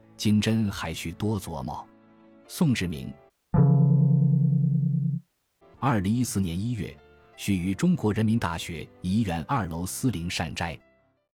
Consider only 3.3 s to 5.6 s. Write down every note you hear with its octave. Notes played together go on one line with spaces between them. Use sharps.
C#3 E3 F3